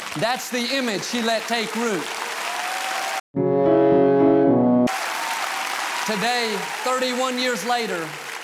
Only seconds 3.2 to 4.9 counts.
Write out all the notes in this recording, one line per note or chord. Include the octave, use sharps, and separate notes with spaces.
C#3 F#3
C#4 E4
F#3
C#4 E4
B2 F#3